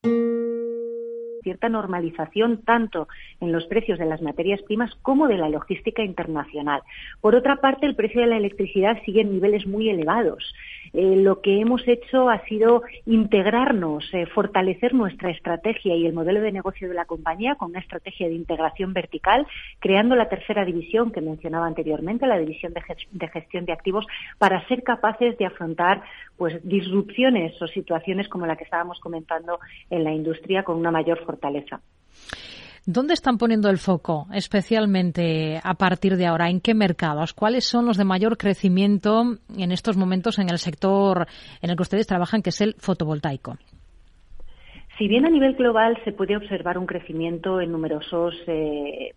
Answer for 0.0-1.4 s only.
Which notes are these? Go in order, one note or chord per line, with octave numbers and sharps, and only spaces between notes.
A#3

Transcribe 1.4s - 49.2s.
cierta normalización tanto en los precios de las materias primas como de la logística internacional. Por otra parte, el precio de la electricidad sigue en niveles muy elevados. Eh, lo que hemos hecho ha sido integrarnos, eh, fortalecer nuestra estrategia y el modelo de negocio de la compañía con una estrategia de integración vertical, creando la tercera división que mencionaba anteriormente, la división de, gestión de activos, para ser capaces de afrontar pues disrupciones o situaciones como la que estábamos comentando en la industria con una mayor fortaleza. ¿Dónde están poniendo el foco especialmente a partir de ahora? ¿En qué mercados? ¿Cuáles son los de mayor crecimiento en estos momentos en el sector en el que ustedes trabajan, que es el fotovoltaico? Si bien a nivel global se puede observar un crecimiento en numerosos eh,